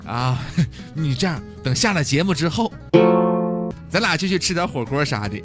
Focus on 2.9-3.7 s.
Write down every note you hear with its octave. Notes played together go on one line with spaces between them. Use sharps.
F3 F#3 A3 A4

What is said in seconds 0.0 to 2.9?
啊！你这样，等下了节目之后，